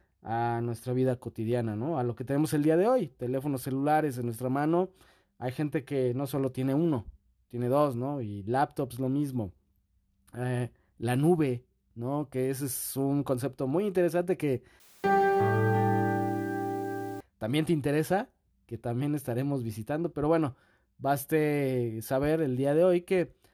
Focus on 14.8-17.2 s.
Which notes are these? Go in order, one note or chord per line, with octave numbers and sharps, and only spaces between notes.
G3 G4
A2
D4